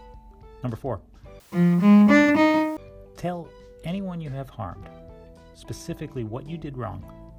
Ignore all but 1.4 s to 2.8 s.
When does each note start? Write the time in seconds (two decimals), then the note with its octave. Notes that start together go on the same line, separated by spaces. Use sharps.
1.53 F3
1.81 G#3
2.09 D4
2.37 D#4